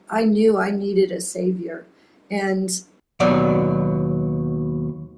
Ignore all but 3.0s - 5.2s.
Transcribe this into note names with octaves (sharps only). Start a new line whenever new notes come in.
D#2 B2 F#3 D5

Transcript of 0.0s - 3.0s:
I knew I needed a savior. And